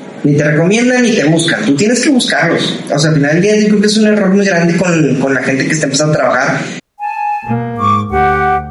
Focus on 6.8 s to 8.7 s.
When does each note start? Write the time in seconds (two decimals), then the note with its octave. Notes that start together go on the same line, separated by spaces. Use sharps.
6.99 G#5 A5
7.45 B2 A#3
7.78 G#2 C#6 D6
8.10 D2 G4 F#5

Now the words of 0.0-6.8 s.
ni te recomiendan ni te buscan. Tú tienes que buscarlos. O sea, al final del día, yo creo que es un error muy grande con, con la gente que está empezando a trabajar